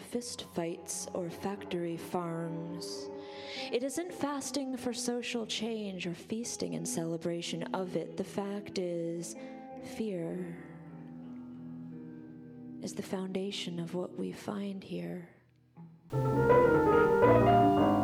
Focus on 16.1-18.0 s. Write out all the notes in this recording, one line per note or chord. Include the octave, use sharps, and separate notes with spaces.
C3 A4
A4
C#2
A#4
F2 B4
D#3 A#4
A4
G3 G#4
A#4
A4
G3
A#4
A#1 B4
E5
D#5
G3
F5
D3
G#1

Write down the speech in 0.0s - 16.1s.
fist fights or factory farms. It isn't fasting for social change or feasting in celebration of it. The fact is, fear is the foundation of what we find here